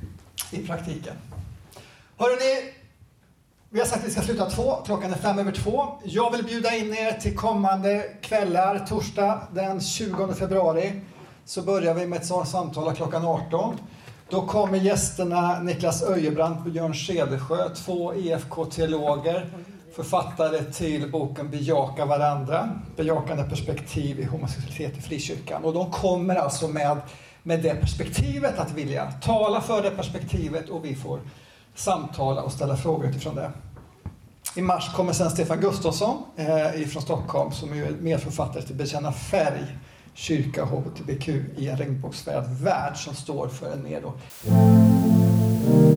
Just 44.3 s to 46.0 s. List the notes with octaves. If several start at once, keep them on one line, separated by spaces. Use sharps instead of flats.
A2 F3 A3 C4
A2 F3 A3
C3 D#3 G3 A#3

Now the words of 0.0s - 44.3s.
i praktiken. Hörrni, vi har sagt att vi ska sluta två. Klockan är fem över två. Jag vill bjuda in er till kommande kvällar. Torsdag den 20 februari så börjar vi med ett samtal klockan 18. Då kommer gästerna Niklas Öjebrant och Björn Cedersjö, två EFK-teologer, författare till boken Bejaka varandra, bejakande perspektiv i homosexualitet i frikyrkan. Och de kommer alltså med, med det perspektivet att vilja tala för det perspektivet och vi får samtala och ställa frågor utifrån det. I mars kommer sen Stefan Gustafsson eh, från Stockholm som är medförfattare till Bekänna färg, kyrka och i en regnbågsfärgad värld som står för en mer då